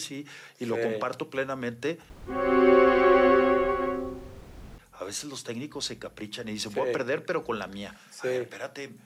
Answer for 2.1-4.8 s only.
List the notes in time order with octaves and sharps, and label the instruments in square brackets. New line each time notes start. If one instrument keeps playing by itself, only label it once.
[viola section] C4 F#4 G4 C#5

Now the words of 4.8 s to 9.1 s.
a veces los técnicos se caprichan y dicen, Sí. voy a perder, pero con la mía. Sí. A ver, espérate,